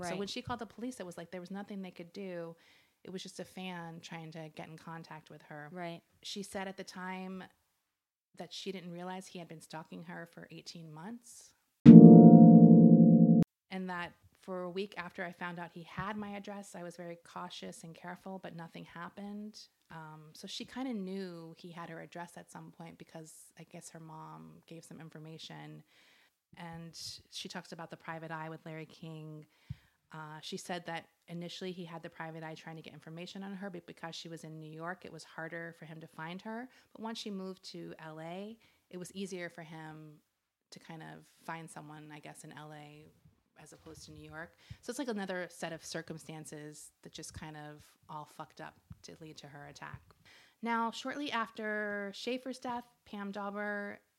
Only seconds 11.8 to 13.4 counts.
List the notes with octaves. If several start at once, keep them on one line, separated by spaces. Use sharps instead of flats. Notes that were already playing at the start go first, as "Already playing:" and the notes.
E3 F3 A3 A#3 D4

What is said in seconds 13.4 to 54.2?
and that for a week after I found out he had my address, I was very cautious and careful, but nothing happened. Um, so she kind of knew he had her address at some point because I guess her mom gave some information. And she talks about the private eye with Larry King. Uh, she said that initially he had the private eye trying to get information on her, but because she was in New York, it was harder for him to find her. But once she moved to LA, it was easier for him to kind of find someone, I guess, in LA as opposed to New York. So it's like another set of circumstances that just kind of all fucked up to lead to her attack. Now, shortly after Schaeffer's death, Pam Dawber